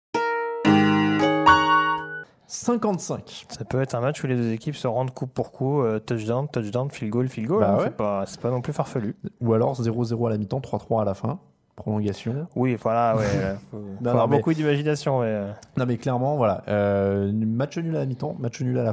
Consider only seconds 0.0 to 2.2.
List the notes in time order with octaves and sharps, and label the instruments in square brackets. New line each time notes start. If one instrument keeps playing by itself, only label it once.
[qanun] A#4 E5
[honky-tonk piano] G#2 [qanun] D#3 G4
[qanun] G#4 C#5 F#5
[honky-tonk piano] A#5 C#6 F#6